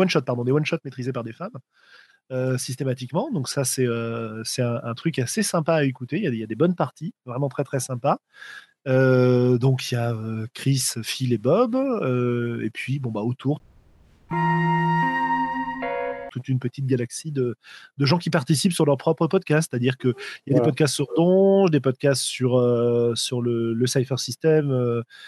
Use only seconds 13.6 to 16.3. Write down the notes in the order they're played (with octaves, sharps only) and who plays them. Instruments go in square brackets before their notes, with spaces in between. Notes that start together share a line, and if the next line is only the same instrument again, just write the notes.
[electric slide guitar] E3 F4 [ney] A#5
[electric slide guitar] C4
B4 C#5 F5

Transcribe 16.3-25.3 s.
toute une petite galaxie de, de gens qui participent sur leur propre podcast, c'est-à-dire que il y a voilà. des podcasts sur Donge, des podcasts sur euh, sur le, le Cypher System,